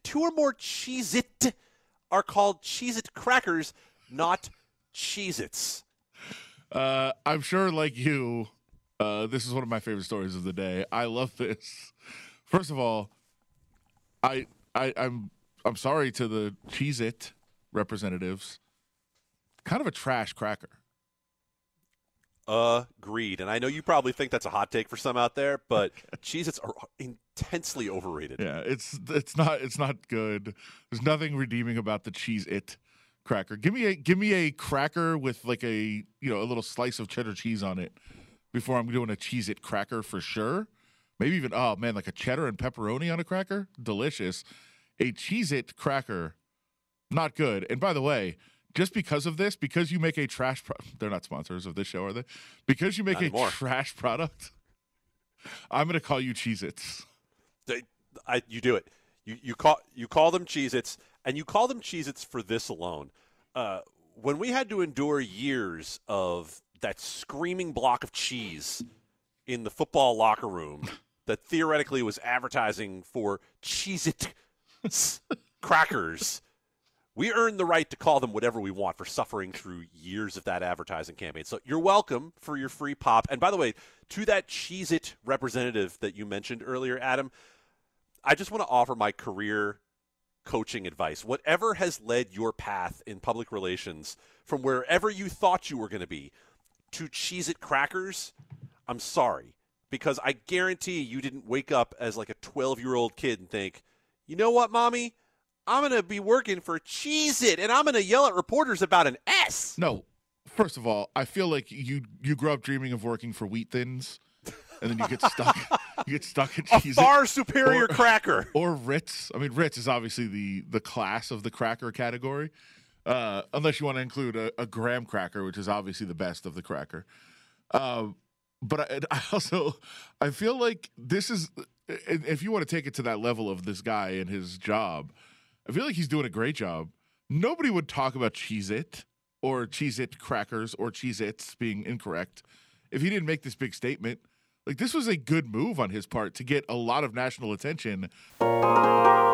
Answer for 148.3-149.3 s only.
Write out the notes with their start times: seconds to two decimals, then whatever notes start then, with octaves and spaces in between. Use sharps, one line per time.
148.40 A#2 A#4 C#5
148.62 G#4 C5
148.70 A#3
148.76 A#4
148.83 G#4 C5
148.98 A#3
149.05 G4 A#4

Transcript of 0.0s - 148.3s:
Two or more Cheez It are called Cheez It crackers, not Cheez Its. Uh, I'm sure, like you, uh, this is one of my favorite stories of the day. I love this. First of all, I, I I'm I'm sorry to the Cheez It representatives. Kind of a trash cracker. Agreed. And I know you probably think that's a hot take for some out there, but Cheez Its are intensely overrated. Yeah, it's it's not it's not good. There's nothing redeeming about the cheese it cracker. Give me a give me a cracker with like a you know a little slice of cheddar cheese on it before I'm doing a cheese it cracker for sure. Maybe even oh man, like a cheddar and pepperoni on a cracker, delicious. A cheese it cracker, not good. And by the way, just because of this, because you make a trash, pro- they're not sponsors of this show, are they? Because you make Not a anymore. trash product, I'm going to call you Cheez Its. I, you do it. You, you call you call them Cheez Its, and you call them Cheez Its for this alone. Uh, when we had to endure years of that screaming block of cheese in the football locker room that theoretically was advertising for Cheez It crackers, we earn the right to call them whatever we want for suffering through years of that advertising campaign. So you're welcome for your free pop. And by the way, to that Cheez It representative that you mentioned earlier, Adam, I just want to offer my career coaching advice. Whatever has led your path in public relations from wherever you thought you were going to be to Cheez It crackers, I'm sorry. Because I guarantee you didn't wake up as like a 12 year old kid and think, you know what, mommy? I'm going to be working for Cheez It and I'm going to yell at reporters about an S. No, first of all, I feel like you you grew up dreaming of working for Wheat Thins, and then you get stuck. you get stuck at A cheese. far superior or- cracker. or Ritz. I mean, Ritz is obviously the the class of the cracker category, uh, unless you want to include a, a graham cracker, which is obviously the best of the cracker. Um, but I, I also I feel like this is if you want to take it to that level of this guy and his job, I feel like he's doing a great job. Nobody would talk about Cheez It or Cheez It crackers or Cheez Its being incorrect if he didn't make this big statement. Like this was a good move on his part to get a lot of national attention